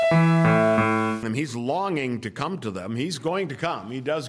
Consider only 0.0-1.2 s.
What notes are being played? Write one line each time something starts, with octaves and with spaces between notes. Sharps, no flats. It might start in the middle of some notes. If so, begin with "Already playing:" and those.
Already playing: E5
E3
A2
A2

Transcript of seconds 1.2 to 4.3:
them he's longing to come to them. He's going to come. He does